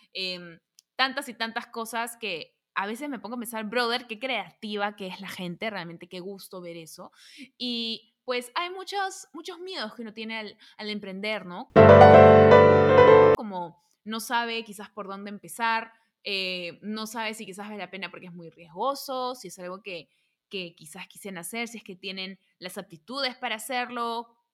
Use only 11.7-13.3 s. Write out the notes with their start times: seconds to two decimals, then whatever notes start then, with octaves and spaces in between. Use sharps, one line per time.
11.76 G2 D3 A3 C5 E5
11.89 B4 D5
12.01 D5 F#5
12.13 C5 E5
12.51 B4 D5
12.89 C5
12.98 B4
13.07 A4 C5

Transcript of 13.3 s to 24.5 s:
Como no sabe quizás por dónde empezar, eh, no sabe si quizás vale la pena porque es muy riesgoso, si es algo que, que quizás quisieran hacer, si es que tienen las aptitudes para hacerlo,